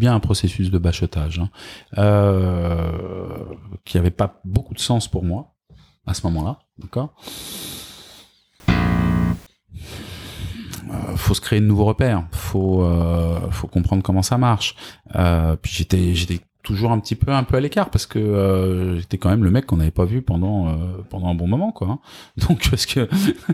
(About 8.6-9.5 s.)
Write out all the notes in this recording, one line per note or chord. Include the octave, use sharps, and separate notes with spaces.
A#1 F2 G#2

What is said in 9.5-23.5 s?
Euh, faut se créer de nouveaux repères, faut euh, faut comprendre comment ça marche. Euh, puis j'étais j'étais toujours un petit peu un peu à l'écart parce que euh, j'étais quand même le mec qu'on n'avait pas vu pendant euh, pendant un bon moment quoi. hein. Donc parce que